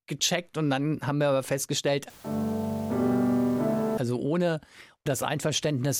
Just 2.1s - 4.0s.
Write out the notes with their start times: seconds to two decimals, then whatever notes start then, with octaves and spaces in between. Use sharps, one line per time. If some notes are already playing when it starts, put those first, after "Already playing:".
2.24 G2 D3 A3
2.90 E2 B2 G3
3.56 E2 D3 A3 E4 A4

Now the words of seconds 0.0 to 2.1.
gecheckt und dann haben wir aber festgestellt,